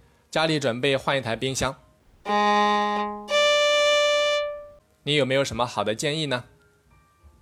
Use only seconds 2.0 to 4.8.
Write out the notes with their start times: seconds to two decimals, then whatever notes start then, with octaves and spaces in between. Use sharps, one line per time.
2.26 G#3
3.30 D5